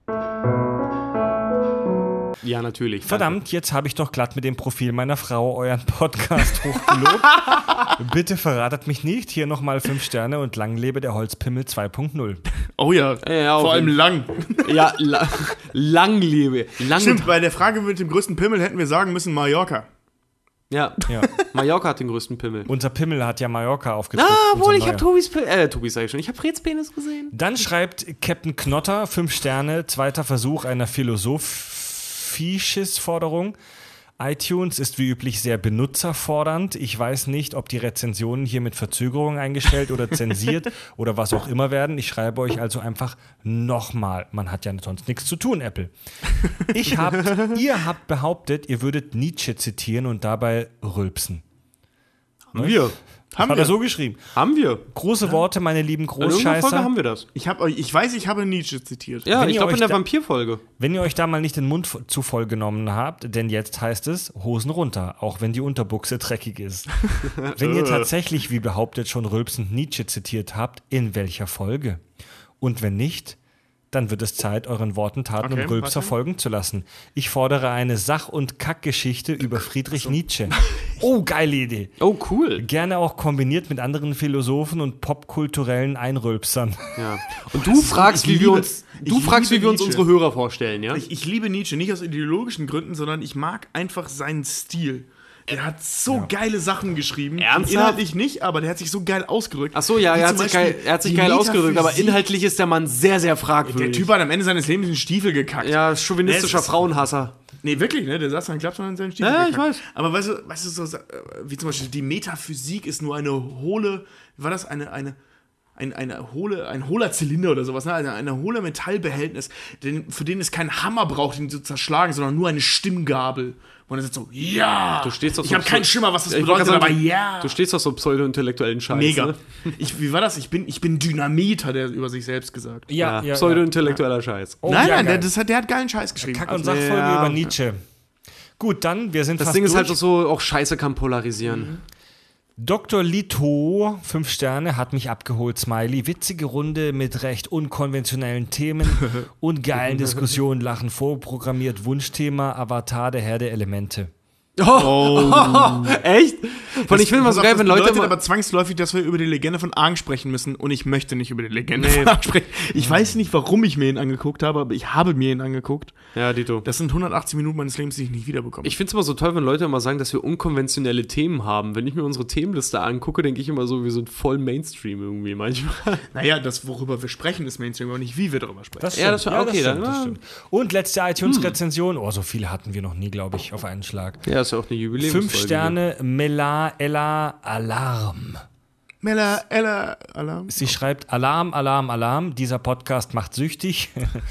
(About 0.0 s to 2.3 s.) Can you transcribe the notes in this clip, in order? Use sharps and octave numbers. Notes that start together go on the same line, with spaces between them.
A3
B2
C#4
A3
B3
F#3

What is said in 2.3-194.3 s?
ja, natürlich. Verdammt, jetzt habe ich doch glatt mit dem Profil meiner Frau euren Podcast hochgelobt. Bitte verratet mich nicht. Hier nochmal fünf Sterne und lang lebe der Holzpimmel 2.0. Oh ja. Ja, Vor allem lang. Danke. Ja, la lang lebe. Lang Stimmt, bei der Frage mit dem größten Pimmel hätten wir sagen müssen Mallorca. Ja. Ja. Mallorca hat den größten Pimmel. Unser Pimmel hat ja Mallorca aufgetreten. Ah, wohl, ich habe. Tobis Pimmel. Äh, Tobis sag ich schon. Ich habe Freds Penis gesehen. Dann schreibt Captain Knotter, fünf Sterne, zweiter Versuch einer Philosophisches-Forderung. iTunes ist wie üblich sehr benutzerfordernd. Ich weiß nicht, ob die Rezensionen hier mit Verzögerung eingestellt oder zensiert oder was auch immer werden. Ich schreibe euch also einfach nochmal. Man hat ja sonst nichts zu tun, Apple. Ich hab, ihr habt behauptet, ihr würdet Nietzsche zitieren und dabei rülpsen. Wir. Haben Hat wir. er so geschrieben. Haben wir. Große Worte, meine lieben In irgendeiner Folge Großscheißer. haben wir das. Ich, hab, ich weiß, ich habe Nietzsche zitiert. Ja, Wenn ich glaube in der Vampirfolge. Wenn ihr euch da mal nicht den Mund zu voll genommen habt, denn jetzt heißt es Hosen runter, auch wenn die Unterbuchse dreckig ist. wenn ihr tatsächlich, wie behauptet, schon rülpsend Nietzsche zitiert habt, in welcher Folge? Und wenn nicht, dann wird es Zeit, euren Worten, Taten Okay, und Rülpser folgen zu lassen. Ich fordere eine Sach- und Kackgeschichte über Friedrich Nietzsche. Oh, geile Idee. Oh, cool. Gerne auch kombiniert mit anderen Philosophen und popkulturellen Einrülpsern. Ja. Und du fragst, ich wie wir uns, du fragst, wie wir uns unsere Hörer vorstellen, ja? Ich, ich liebe Nietzsche, nicht aus ideologischen Gründen, sondern ich mag einfach seinen Stil. Er hat so geile Sachen geschrieben. Ernsthaft? Inhaltlich nicht, aber der hat sich so geil ausgedrückt. Ach so, ja, er hat geil, er hat sich geil ausgedrückt, aber inhaltlich ist der Mann sehr, sehr Der fragwürdig. Typ hat am Ende seines Lebens den Stiefel gekackt. ja, chauvinistischer Frauenhasser. Nee, wirklich, ne? Der saß dann klappt an seinen Stiefel. Ja, ich gekackt. weiß. Aber weißt du, weißt du, so, äh, wie zum Beispiel die Metaphysik ist nur eine hohle, war das eine, eine, ein, eine hohle, ein hohler Zylinder oder sowas, ne? Eine, eine hohle Metallbehältnis, den, für den es keinen Hammer braucht, ihn zu zerschlagen, sondern nur eine Stimmgabel. Und er sagt so, ja! Du stehst auf ich so habe keinen Schimmer, was das Ich bedeutet, gerade aber sagen, ja! Du stehst auf so pseudo-intellektuellen Scheiß. Mega. Ne? Ich, wie war das? Ich bin, ich bin Dynamit, hat er über sich selbst gesagt. Ja, pseudo-intellektueller Scheiß. Oh, nein, ja, nein, der, das hat, der hat geilen Scheiß geschrieben. Kack- und Also, Sachfolge ja. über Nietzsche. Gut, dann, wir sind Das fast Ding ist durch. halt dass so, auch Scheiße kann polarisieren. Dr. Lito, 5 Sterne, hat mich abgeholt, Smiley. Witzige Runde mit recht unkonventionellen Themen und geilen Diskussionen, Lachen vorprogrammiert, Wunschthema, Avatar, der Herr der Elemente. Oh, echt? Von ich finde immer Pass so geil, das wenn Leute immer, aber zwangsläufig, dass wir über die Legende von Aang sprechen müssen und ich möchte nicht über die Legende von Aang sprechen. Ich weiß nicht, warum ich mir ihn angeguckt habe, aber ich habe mir ihn angeguckt. Ja, Dito. Das sind 180 Minuten meines Lebens, die ich nicht wiederbekomme. Ich finde es immer so toll, wenn Leute immer sagen, dass wir unkonventionelle Themen haben. Wenn ich mir unsere Themenliste angucke, denke ich immer so, wir sind voll Mainstream irgendwie manchmal. naja, das, worüber wir sprechen, ist Mainstream, aber nicht, wie wir darüber sprechen. Das Ja, das war- okay, dann- das stimmt. Und letzte iTunes-Rezension. Oh, so viele hatten wir noch nie, glaube ich, auf einen Schlag. Ja, ist ja auch eine Jubiläumsfolge. Fünf Sterne, Mela, Ella, Alarm. Mella, Ella, Alarm. Sie schreibt Alarm, Alarm, Alarm. Dieser Podcast macht süchtig.